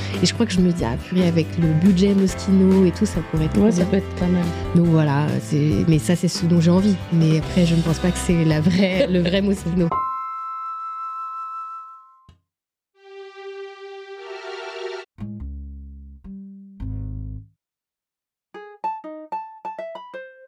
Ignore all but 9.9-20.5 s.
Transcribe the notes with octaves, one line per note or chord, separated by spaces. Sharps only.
C6 E6
G4
F#4 G4 A#4 E5 A5 F6
A2 G#3
C#2
G3
G#1 D#2
G#4
A5
D#4
A5
A5
E5
B5
C5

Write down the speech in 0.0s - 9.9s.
Et je crois que je me dis, ah purée, avec le budget Moschino et tout, ça pourrait être Ouais, ça bien. peut être pas mal. Donc voilà, c'est- mais ça c'est ce dont j'ai envie. Mais après, je ne pense pas que c'est la vraie, le vrai Moschino.